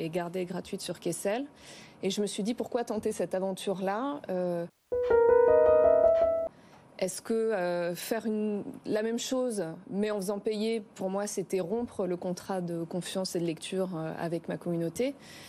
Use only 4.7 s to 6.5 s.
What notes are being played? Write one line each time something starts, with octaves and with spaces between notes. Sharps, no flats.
B4
A#4
B4
D#5
D#5
E5
E5
E5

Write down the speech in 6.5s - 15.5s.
Est-ce que euh, faire la même chose, mais en faisant payer, pour moi, c'était rompre le contrat de confiance et de lecture euh, avec ma communauté